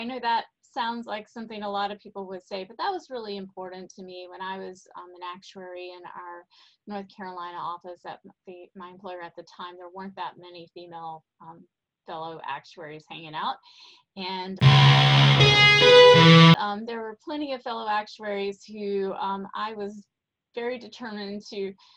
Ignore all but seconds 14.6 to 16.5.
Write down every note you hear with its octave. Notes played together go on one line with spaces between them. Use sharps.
C#2
G#4
B4
E3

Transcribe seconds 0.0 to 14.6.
know that sounds like something a lot of people would say, but that was really important to me when I was um, an actuary in our North Carolina office at the, my employer at the time. There weren't that many female um, fellow actuaries hanging out. And